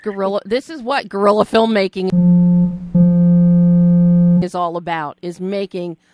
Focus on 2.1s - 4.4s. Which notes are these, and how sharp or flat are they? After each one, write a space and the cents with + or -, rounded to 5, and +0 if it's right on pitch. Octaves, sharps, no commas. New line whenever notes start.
F3 +15
F3 -5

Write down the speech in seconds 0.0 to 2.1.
guerrilla. This is what guerrilla filmmaking